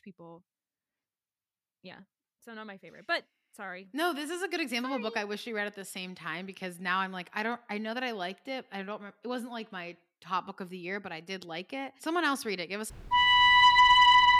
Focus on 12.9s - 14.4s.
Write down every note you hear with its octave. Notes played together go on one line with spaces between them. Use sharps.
B5